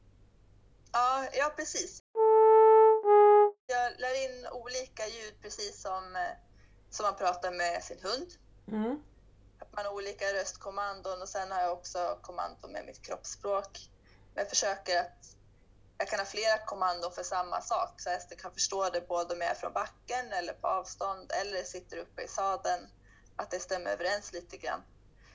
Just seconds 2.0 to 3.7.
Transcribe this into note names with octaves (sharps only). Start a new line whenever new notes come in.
A4
G#4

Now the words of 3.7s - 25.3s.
Jag lär in olika ljud precis som, som man pratar med sin hund. Mm att man har olika röstkommandon och sen har jag också kommando med mitt kroppsspråk. Men jag försöker att jag kan ha flera kommandon för samma sak så hästen kan förstå det både om jag är från backen eller på avstånd eller sitter uppe i sadeln, att det stämmer överens lite grann.